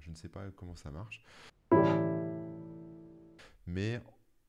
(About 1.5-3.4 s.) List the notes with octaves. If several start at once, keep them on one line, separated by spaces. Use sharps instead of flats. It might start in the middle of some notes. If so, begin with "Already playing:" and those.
A2 E3 G3 E4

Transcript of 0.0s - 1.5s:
Je ne sais pas comment ça marche.